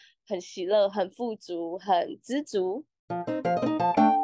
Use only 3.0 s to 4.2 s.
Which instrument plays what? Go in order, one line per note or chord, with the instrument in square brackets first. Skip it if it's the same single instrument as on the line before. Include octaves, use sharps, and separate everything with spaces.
[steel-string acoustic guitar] F3
C4 D#4
F3 F5
D#5
C4
D#4
F3 A5
A3 D4 G5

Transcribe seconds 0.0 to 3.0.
很喜乐、很富足、很知足。